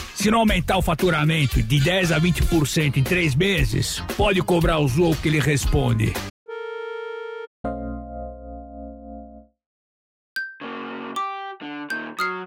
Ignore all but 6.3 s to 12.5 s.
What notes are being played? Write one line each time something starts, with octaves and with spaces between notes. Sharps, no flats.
A4 A#4
B1 A3 C#4 C5 D#5 F5
G6
C#3 A#3
G4 D6
D3
A#2 D#3 G6
F#3 D#6 F6 C7